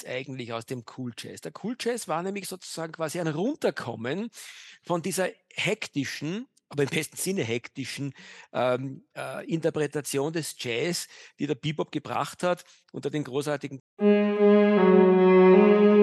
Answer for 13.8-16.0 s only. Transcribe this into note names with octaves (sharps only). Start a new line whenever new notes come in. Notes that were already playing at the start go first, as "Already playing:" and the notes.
G#3
G#3
F#3
F#3
G#3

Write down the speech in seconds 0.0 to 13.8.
eigentlich aus dem Cool Jazz. Der Cool Jazz war nämlich sozusagen quasi ein Runterkommen von dieser hektischen, aber im besten Sinne hektischen ähm, äh, Interpretation des Jazz, die der Bebop gebracht hat, unter den großartigen